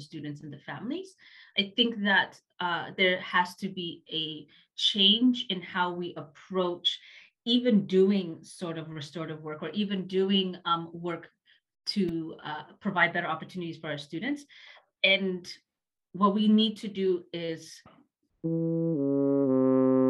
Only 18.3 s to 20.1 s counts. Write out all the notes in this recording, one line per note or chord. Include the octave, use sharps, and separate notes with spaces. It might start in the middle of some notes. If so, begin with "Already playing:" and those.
E3
C#3
C3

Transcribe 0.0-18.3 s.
students and the families. I think that uh, there has to be a change in how we approach even doing sort of restorative work or even doing um, work to uh, provide better opportunities for our students. And what we need to do is